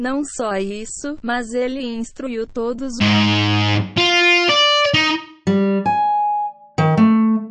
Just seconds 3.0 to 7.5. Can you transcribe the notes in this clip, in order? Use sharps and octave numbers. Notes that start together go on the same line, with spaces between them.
G#2
F4
D5
D#4
G3
G#5
D#3
A3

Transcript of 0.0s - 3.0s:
Não só isso, mas ele instruiu todos